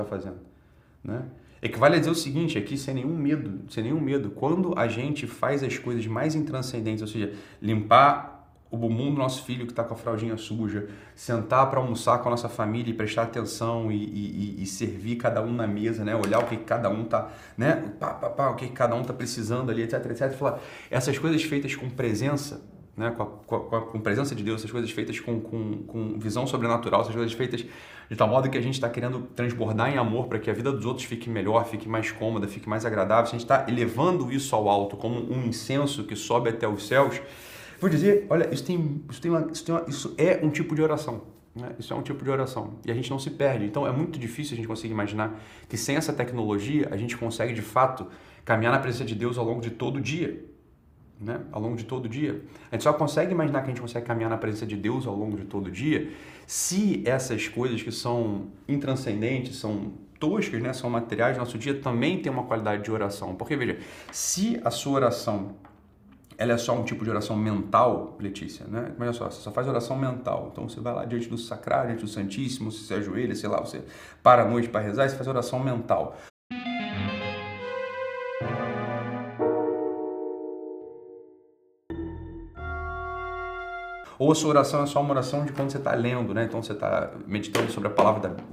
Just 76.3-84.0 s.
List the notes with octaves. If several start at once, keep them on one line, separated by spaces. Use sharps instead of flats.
B3
F5
G#3
G2
C5
G#4
B4 C5
A#2 G#3 B3 D5
D#4 F#4 A4 A#4
E1 E4
D#1 F#4 F5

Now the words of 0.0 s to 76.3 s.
tá fazendo. Né? Equivale a dizer o seguinte aqui, sem nenhum medo, sem nenhum medo, quando a gente faz as coisas mais intranscendentes, ou seja, limpar o bumbum do nosso filho que está com a fraldinha suja, sentar para almoçar com a nossa família e prestar atenção e, e, e, servir cada um na mesa, né? olhar o que cada um está, né? pá, pá, pá, o que cada um está precisando ali, etc, etc. Falar, essas coisas feitas com presença, né? com, a, com, a, com presença de Deus, essas coisas feitas com, com, com visão sobrenatural, essas coisas feitas de tal modo que a gente está querendo transbordar em amor para que a vida dos outros fique melhor, fique mais cômoda, fique mais agradável, se a gente está elevando isso ao alto como um incenso que sobe até os céus, Vou dizer, olha, isso, tem, isso, tem uma, isso, tem uma, isso é um tipo de oração. Né? Isso é um tipo de oração. E a gente não se perde. Então é muito difícil a gente conseguir imaginar que sem essa tecnologia a gente consegue de fato caminhar na presença de Deus ao longo de todo o dia. Né? Ao longo de todo o dia. A gente só consegue imaginar que a gente consegue caminhar na presença de Deus ao longo de todo o dia se essas coisas que são intranscendentes, são toscas, né? são materiais nosso dia, também tem uma qualidade de oração. Porque veja, se a sua oração ela é só um tipo de oração mental, Letícia, né? Olha só, você só faz oração mental. Então você vai lá diante do sacrário, diante do Santíssimo, você se ajoelha, sei lá, você para a noite para rezar você faz oração mental.